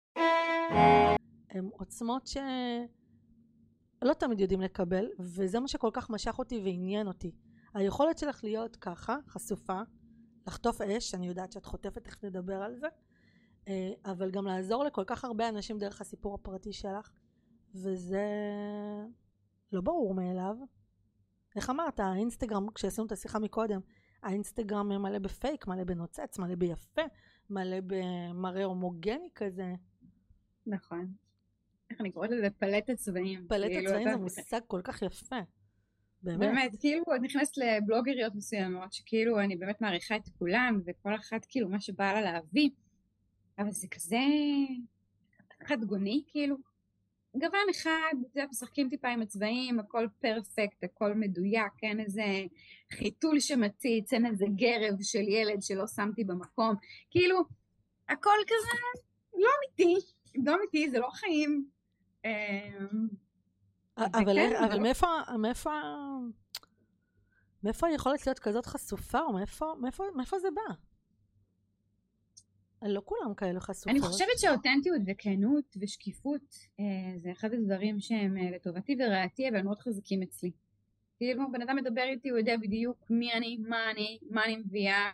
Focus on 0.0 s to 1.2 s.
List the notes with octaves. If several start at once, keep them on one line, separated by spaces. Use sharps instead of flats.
E4
E2 C#3 G#3 F5